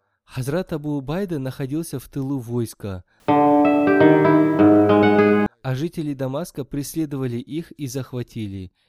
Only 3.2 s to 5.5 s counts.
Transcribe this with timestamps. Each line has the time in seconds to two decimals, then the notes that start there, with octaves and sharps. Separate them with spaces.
3.28 D3
3.65 E5
3.87 G4
4.00 D#3
4.25 E4
4.59 G#2
4.89 G#3
5.03 F#5
5.18 G#4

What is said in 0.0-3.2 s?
Хазрат Абу Убайда находился в тылу войска–